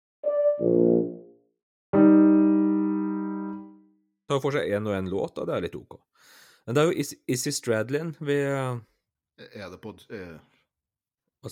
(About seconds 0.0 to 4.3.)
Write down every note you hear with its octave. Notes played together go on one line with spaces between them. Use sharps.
D5
A#1
G3 D#4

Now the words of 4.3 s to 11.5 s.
tar for seg én og én låt, og det er litt OK. Men det er jo Is Issy Stradlin vi Er det på Hva